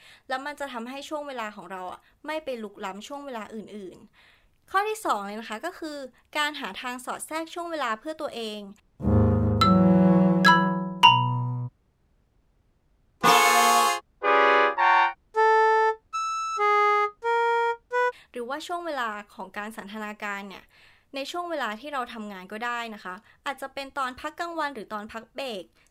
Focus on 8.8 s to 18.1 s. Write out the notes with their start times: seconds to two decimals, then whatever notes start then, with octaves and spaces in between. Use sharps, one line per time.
9.02 D#2 G#2
9.61 E3 F#3 E6
10.45 B5 E6 G#6
11.03 B2 A#5 B5
13.24 A#3 F4 G#4 A4 C5 C#6
14.23 C#4 F4 G4 G#4 B4 D5
14.78 F4 C#5 F#5 G5 A5 A#5
15.36 A4
16.14 E6
16.59 G#4
17.24 A#4
17.92 B4